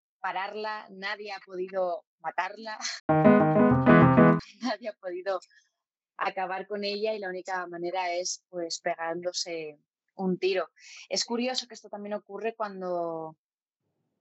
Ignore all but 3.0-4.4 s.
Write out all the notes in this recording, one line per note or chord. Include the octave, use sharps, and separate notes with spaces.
D#3
G#3 B3
D#3
G#3 B3
C3
E3 G#3 B3
C3
E3 G#3 B3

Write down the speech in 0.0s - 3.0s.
pararla, nadie ha podido matarla,